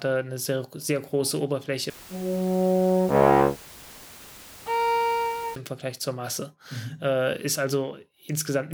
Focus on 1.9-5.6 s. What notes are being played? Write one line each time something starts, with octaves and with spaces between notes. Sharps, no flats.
F#3
C#2
A#4